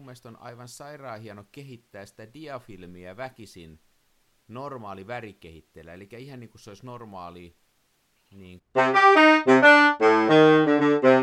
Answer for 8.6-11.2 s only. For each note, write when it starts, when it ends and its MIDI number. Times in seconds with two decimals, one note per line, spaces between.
8.76 8.87 48
8.94 9.13 67
9.16 9.37 63
9.47 9.57 48
9.62 9.86 62
10.01 10.27 45
10.29 10.61 51
10.67 10.78 50
10.79 10.95 50
11.03 11.18 48